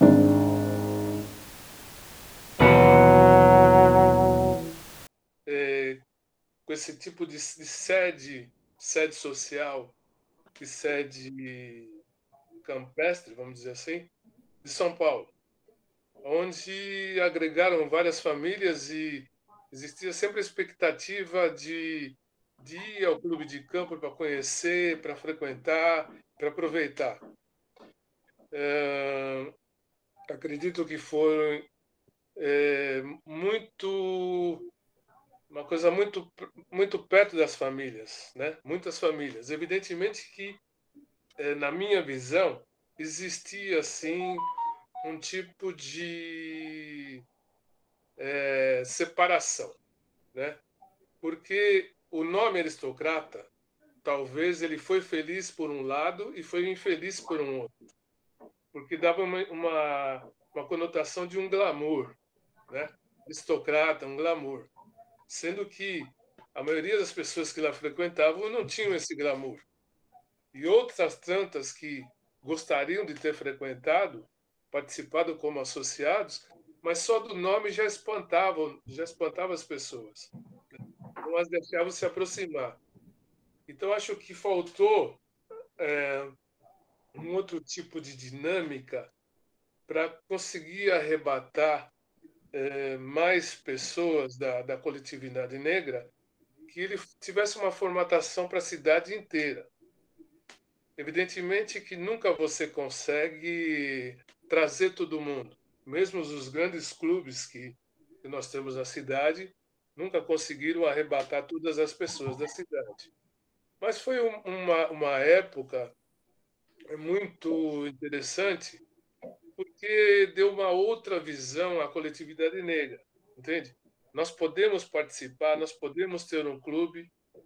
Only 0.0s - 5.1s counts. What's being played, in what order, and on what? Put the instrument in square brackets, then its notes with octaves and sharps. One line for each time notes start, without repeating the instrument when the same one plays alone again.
[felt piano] G#1 G#2 D4
[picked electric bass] D#2 B2 [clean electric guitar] E3 F#4 B4 [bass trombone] F#3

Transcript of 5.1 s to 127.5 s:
é, com esse tipo de, de sede sede social e sede campestre, vamos dizer assim, de São Paulo, onde agregaram várias famílias e existia sempre a expectativa de, de ir ao clube de campo para conhecer, para frequentar, para aproveitar. É, acredito que foram é, muito uma coisa muito, muito perto das famílias, né? Muitas famílias. Evidentemente que, é, na minha visão, existia assim um tipo de é, separação, né? Porque o nome aristocrata, talvez ele foi feliz por um lado e foi infeliz por um outro, porque dava uma, uma, uma conotação de um glamour, né? Aristocrata, um glamour sendo que a maioria das pessoas que lá frequentavam não tinham esse glamour. E outras tantas que gostariam de ter frequentado, participado como associados, mas só do nome já espantavam, já espantava as pessoas. Não as deixavam se aproximar. Então acho que faltou é, um outro tipo de dinâmica para conseguir arrebatar é, mais pessoas da, da coletividade negra, que ele tivesse uma formatação para a cidade inteira. Evidentemente que nunca você consegue trazer todo mundo. Mesmo os grandes clubes que, que nós temos na cidade nunca conseguiram arrebatar todas as pessoas da cidade. Mas foi uma, uma época muito interessante porque deu uma outra visão à coletividade negra, entende? Nós podemos participar, nós podemos ter um clube,